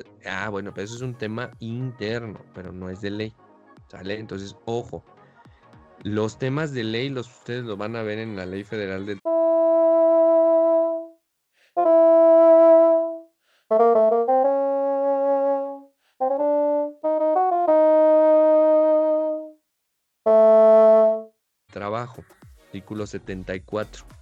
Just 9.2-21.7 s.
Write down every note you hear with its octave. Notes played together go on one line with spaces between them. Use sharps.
E4
F4
E4
A3
A#3
A3
A#3
C4
C#4
C4
C#4
D4
D#4
D#4
F#4
F4
D#4
A3